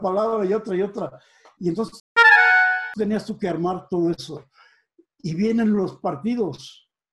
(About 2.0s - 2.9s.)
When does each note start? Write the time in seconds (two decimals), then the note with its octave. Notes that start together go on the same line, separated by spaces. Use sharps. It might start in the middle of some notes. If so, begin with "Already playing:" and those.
2.17 A#4
2.24 A5
2.31 G#5
2.37 F#5